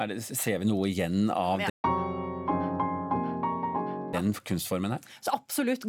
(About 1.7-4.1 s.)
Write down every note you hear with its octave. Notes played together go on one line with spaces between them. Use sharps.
F2 C3 F#3 C4 A#5 C#6
F#2 C#3 F3 C4 D#4 G#5 C6
G#5 C6
C3 F3 A#3 D#4 G#5 C6
A#5 C#6
A#5
C#3 F#3 A#3 D#4 G#5 C6